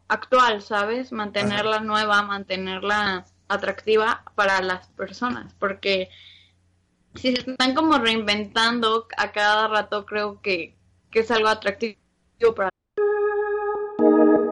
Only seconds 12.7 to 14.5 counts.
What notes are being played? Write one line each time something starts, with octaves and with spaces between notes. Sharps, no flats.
G#4
A#3 D#4 G#4